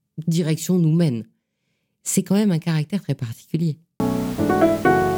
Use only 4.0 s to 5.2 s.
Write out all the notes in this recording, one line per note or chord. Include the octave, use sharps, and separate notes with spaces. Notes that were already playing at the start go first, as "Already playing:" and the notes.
Already playing: B1 B2 A3 C#4
G#2 E3 A3 D4
F#4
E4
F#2 C#3 E3 A3 C#4 F#4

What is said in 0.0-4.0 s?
direction nous mène. C'est quand même un caractère très particulier.